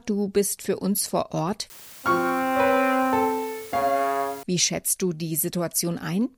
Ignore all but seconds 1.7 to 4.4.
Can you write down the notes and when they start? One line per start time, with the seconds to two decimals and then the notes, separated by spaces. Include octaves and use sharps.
2.06 F3 C4 C#6 F6
2.56 C#4 B4
3.13 A4
3.73 C#3 C#5 F5